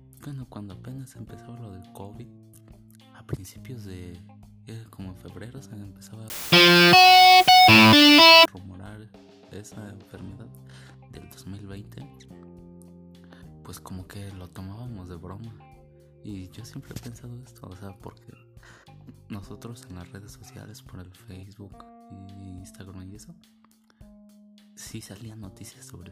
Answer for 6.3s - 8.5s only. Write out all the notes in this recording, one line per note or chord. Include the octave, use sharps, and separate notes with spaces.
F3
F#4
F#5
A2
D4
E4